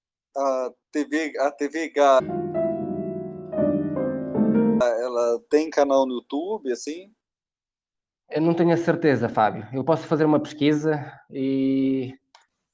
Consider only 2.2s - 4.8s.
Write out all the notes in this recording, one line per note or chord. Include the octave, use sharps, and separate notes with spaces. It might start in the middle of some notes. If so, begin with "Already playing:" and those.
Already playing: F#2 D#3 G3 F#4
F4 F5
E4 E5
F#2 D#3 G3
D#5
F#2 D#3 G3 D4 D5
C4 C5
F#2 D#3 G3 A3 A4
A#3 A#4